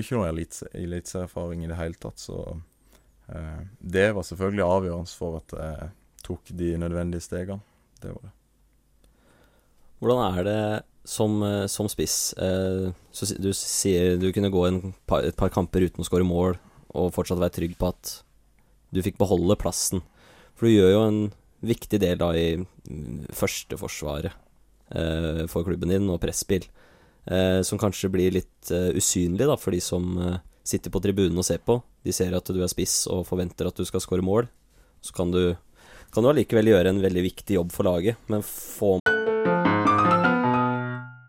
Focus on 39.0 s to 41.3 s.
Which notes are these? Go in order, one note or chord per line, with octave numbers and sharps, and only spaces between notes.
A3 F#6
A3
F3
G#2
G#2 D6
D#6
F3
E6
B3 F6
B2
D#6